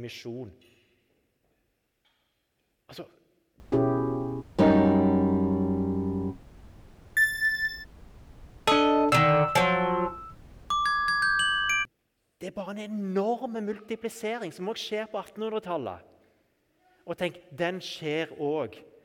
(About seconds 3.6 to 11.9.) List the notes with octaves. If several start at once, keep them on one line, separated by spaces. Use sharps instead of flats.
B2 C#4 E4 G4 G#4
F#2 G3 C#4 D#4
A6
D4 A4 D#5
D3 D#3 E6
F3 F#3
D6
G#6
G#6
G6
F#7
D7